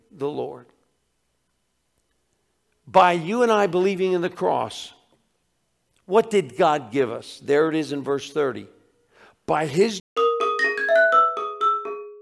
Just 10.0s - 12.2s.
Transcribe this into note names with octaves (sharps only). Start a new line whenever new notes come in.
A#4 D#6
G#4 D#6
A#6
G#4
G#6
E5
F#6
B4 E6
G#4 D#6
G#4 E6
G#4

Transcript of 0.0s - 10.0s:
the Lord. By you and I believing in the cross, what did God give us? There it is in verse 30 by his